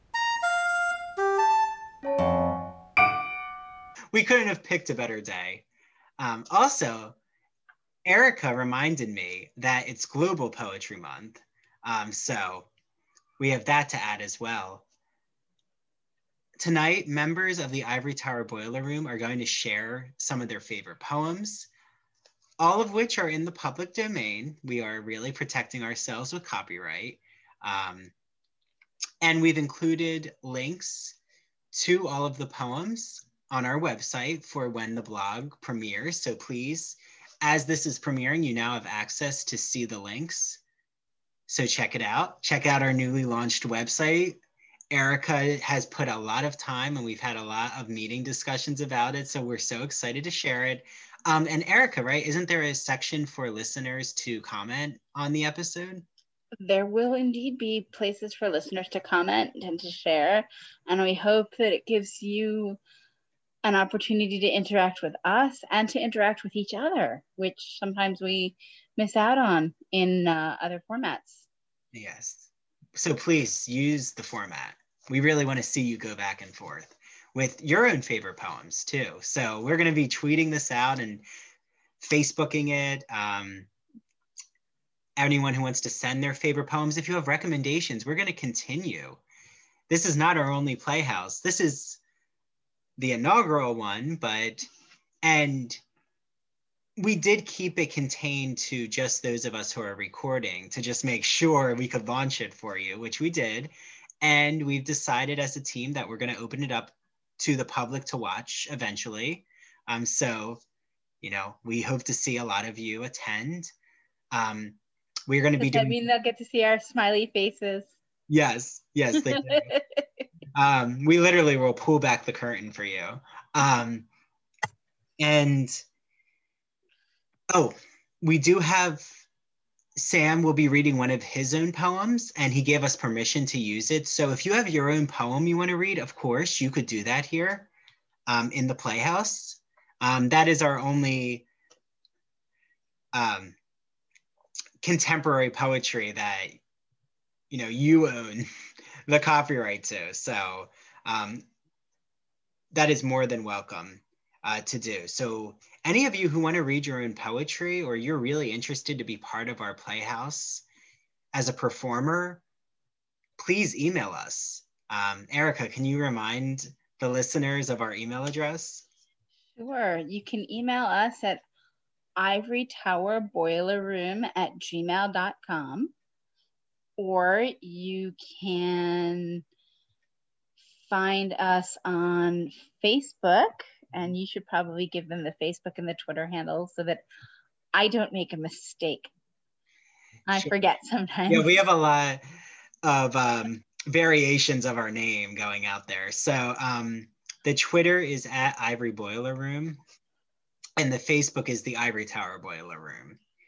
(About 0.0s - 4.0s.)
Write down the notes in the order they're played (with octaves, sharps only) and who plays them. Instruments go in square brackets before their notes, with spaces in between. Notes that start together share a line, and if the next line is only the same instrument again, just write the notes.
[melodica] A#5
F5
G4
A5
[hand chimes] C#4 C#5 A5
[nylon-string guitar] F2 [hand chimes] F#5 G#5 C#6
[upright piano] F#5 D6 D7